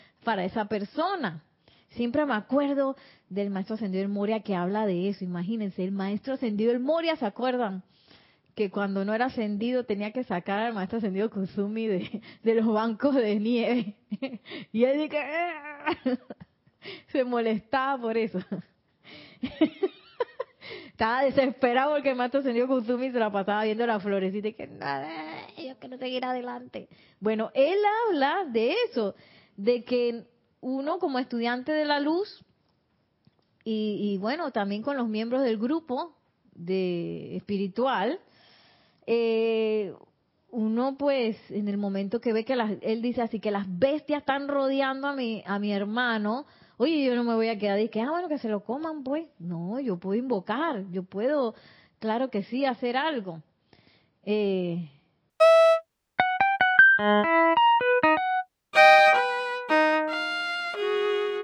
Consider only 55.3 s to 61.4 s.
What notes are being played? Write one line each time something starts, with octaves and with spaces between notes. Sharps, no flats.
E5
F#5
G5
F#5
G6
G#3
E4
A#5
B4
D#4
F#5
D#5 G5
B4
D#4
F5
F#4 G#4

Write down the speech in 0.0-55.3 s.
para esa persona. Siempre me acuerdo del maestro ascendido del Moria que habla de eso. Imagínense, el maestro ascendido del Moria, ¿se acuerdan? que cuando no era ascendido tenía que sacar al maestro ascendido Kusumi de, de los bancos de nieve. y él dije, ah". se molestaba por eso. Estaba desesperado porque el maestro ascendido Kusumi se la pasaba viendo la florecita y que nada, yo quiero seguir adelante. Bueno, él habla de eso, de que uno como estudiante de la luz y, y bueno, también con los miembros del grupo de espiritual, eh, uno pues en el momento que ve que las, él dice así que las bestias están rodeando a mi a mi hermano oye yo no me voy a quedar y que ah bueno que se lo coman pues no yo puedo invocar yo puedo claro que sí hacer algo. Eh,